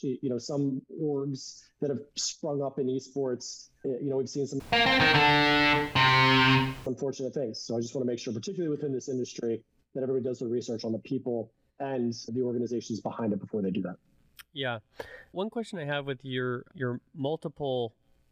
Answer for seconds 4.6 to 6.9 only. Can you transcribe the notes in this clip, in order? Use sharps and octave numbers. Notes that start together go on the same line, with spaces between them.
A#3
C4
D#3
D3
C3